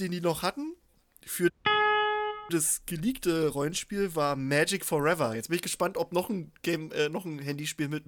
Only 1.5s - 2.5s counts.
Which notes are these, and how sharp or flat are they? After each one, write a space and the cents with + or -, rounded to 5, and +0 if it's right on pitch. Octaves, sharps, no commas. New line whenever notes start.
G#4 +30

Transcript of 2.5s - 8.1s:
das geleakte Rollenspiel war Magic Forever. Jetzt bin ich gespannt, ob noch ein Game, äh, noch ein Handyspiel mit